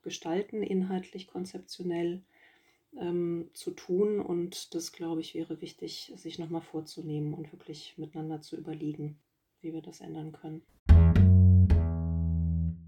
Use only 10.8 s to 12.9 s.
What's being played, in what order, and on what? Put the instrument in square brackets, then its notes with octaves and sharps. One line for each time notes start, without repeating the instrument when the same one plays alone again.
[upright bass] E2
F#2
E2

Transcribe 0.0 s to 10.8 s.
gestalten, inhaltlich, konzeptionell ähm, zu tun. Und das, glaube ich, wäre wichtig, sich nochmal vorzunehmen und wirklich miteinander zu überlegen, wie wir das ändern können.